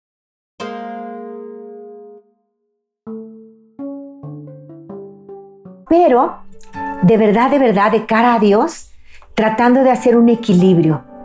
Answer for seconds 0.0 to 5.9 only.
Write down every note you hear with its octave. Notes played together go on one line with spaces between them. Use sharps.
G#3 A#3 C5
A3
C#4
D3
C5
E4
G3
G4
F#3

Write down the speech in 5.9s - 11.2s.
Pero de verdad, de verdad, de cara a Dios, tratando de hacer un equilibrio.